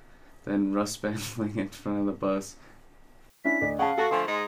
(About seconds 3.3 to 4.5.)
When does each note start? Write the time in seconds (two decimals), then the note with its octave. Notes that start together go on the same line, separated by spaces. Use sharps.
3.45 C#4 D4 E4 B6
3.61 D2 D5 D#5
3.79 C#3 F5 F#5 A5
3.98 A3 F#4 A4 A5
4.11 D3 F3 A3 G#5 C6
4.27 G#2 G#3 D#4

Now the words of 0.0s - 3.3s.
then Russ Spangling in front of the bus.